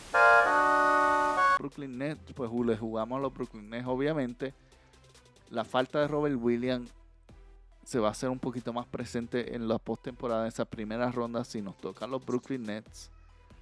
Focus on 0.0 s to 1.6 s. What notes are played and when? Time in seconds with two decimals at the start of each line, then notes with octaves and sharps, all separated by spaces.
0.14 A#4 C5 D5 F5 G#5
0.46 D4 F#4 D#5 F#5
1.37 C#5 F#5 C#6